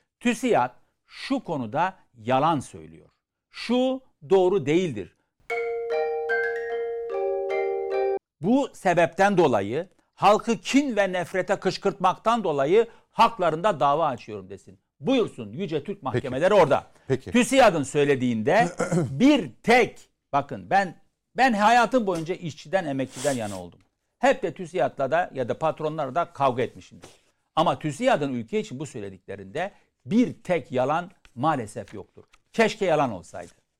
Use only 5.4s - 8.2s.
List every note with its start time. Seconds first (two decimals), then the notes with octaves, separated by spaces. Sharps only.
5.50 A#4 F5 C#7
5.90 A#4 D#5 G5
6.29 A#4 F5 G6
6.44 G#6
6.56 A#6
6.70 A#4 F5
7.10 G4 C#5 G5
7.49 G4 A#4 D#5 G5 C7
7.90 G4 C5 D#5 G5